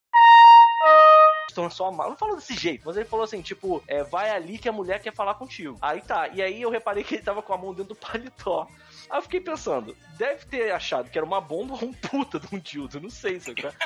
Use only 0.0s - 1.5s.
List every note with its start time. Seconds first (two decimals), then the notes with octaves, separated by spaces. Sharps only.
0.15 A#5
0.83 D#5